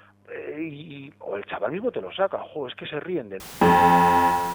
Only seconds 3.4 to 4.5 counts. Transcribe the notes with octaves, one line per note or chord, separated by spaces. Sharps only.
F2